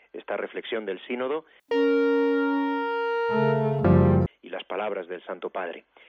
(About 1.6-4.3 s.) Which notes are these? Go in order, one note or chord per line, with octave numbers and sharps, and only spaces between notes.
C#4 A#4
C#3 A3
F#1 F3 G3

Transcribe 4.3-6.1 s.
y las palabras del Santo Padre.